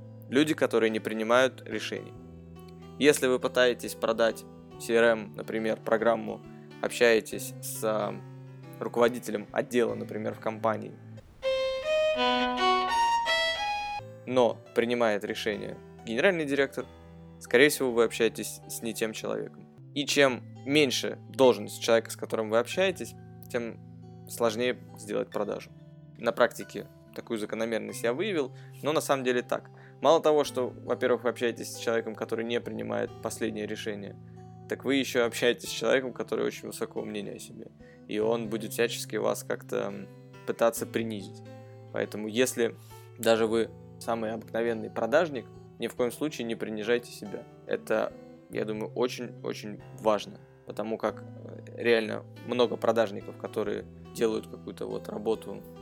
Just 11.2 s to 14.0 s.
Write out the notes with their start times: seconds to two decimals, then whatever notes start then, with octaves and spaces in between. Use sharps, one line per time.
11.43 C5
11.84 D#5
12.16 B3
12.57 F#4
12.89 A#5
13.26 E5
13.57 G#5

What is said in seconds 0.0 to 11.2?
люди, которые не принимают решений. Если вы пытаетесь продать CRM, например, программу, общаетесь с а, руководителем отдела, например, в компании,